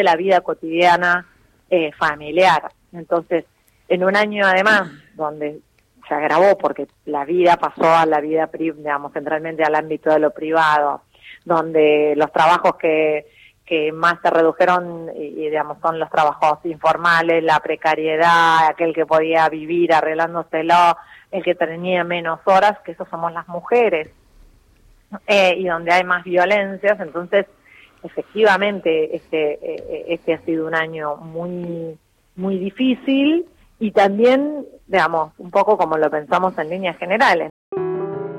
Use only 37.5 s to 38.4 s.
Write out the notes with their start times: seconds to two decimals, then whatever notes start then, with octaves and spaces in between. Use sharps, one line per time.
37.72 G4
37.77 E3 F#4
37.94 G3
38.00 G4
38.13 C#3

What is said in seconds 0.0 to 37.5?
la vida cotidiana eh, familiar. Entonces, en un año además, donde se agravó porque la vida pasó a la vida, digamos, centralmente al ámbito de lo privado, donde los trabajos que, que más se redujeron, y, digamos, son los trabajos informales, la precariedad, aquel que podía vivir arreglándoselo, el que tenía menos horas, que eso somos las mujeres eh, y donde hay más violencias. Entonces, efectivamente, este, eh, este ha sido un año muy, muy difícil y también, digamos, un poco como lo pensamos en líneas generales,